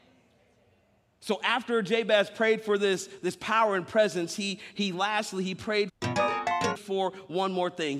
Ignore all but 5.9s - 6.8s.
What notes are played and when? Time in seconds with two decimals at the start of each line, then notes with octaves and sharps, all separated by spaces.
6.02 E2 B2 F4
6.16 G3 B3 A#4 D5 G#5 D#6
6.28 C4 F#4 A4
6.47 F5 F#5 A5 C6
6.61 F2 F#3 G#3 A#4 C#5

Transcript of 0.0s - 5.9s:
So after Jabez prayed for this, this power and presence, he, he lastly, he prayed